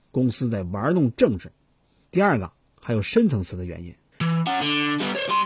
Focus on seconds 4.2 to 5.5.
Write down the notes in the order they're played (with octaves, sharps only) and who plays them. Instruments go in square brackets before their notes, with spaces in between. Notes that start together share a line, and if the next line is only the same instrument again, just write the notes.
[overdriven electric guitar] E3
C#4 F#5
D3
G3 B3
C5 C#5
G3 C6